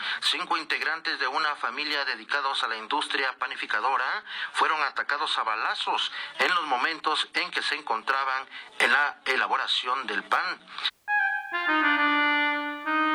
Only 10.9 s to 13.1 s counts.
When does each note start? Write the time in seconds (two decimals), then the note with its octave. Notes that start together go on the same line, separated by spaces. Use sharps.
11.08 G#5
11.20 G5
11.53 F4
11.68 D#4
11.83 D4
11.98 D4
12.86 D#4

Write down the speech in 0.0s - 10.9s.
cinco integrantes de una familia dedicados a la industria panificadora fueron atacados a balazos en los momentos en que se encontraban en la elaboración del pan.